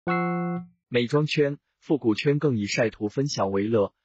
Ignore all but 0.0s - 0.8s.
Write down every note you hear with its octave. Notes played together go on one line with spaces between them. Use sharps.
F3 F#5 C#6 E6 C7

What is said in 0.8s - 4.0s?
美妆圈、复古圈更以晒图分享为乐。